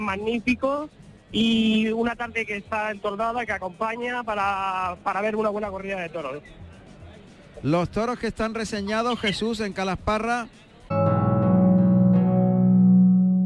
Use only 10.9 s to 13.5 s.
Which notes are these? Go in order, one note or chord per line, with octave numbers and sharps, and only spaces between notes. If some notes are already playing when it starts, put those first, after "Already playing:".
Already playing: G#2 E3 G#3 C#4 C#6 E6
B1
B2 F#3
B1
B2 F#3